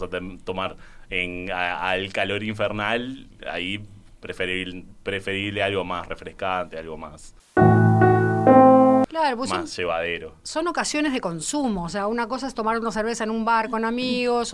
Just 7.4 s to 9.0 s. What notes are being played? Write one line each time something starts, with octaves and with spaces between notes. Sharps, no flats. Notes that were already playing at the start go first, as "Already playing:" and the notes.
A2 E3 F#4
F#4
C4